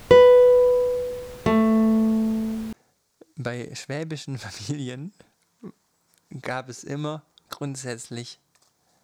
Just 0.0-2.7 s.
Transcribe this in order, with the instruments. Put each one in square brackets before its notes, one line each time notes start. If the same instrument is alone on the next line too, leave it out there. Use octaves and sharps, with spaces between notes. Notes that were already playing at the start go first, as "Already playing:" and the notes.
[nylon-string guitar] B4
A3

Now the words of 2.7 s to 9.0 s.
bei schwäbischen Familien gab es immer grundsätzlich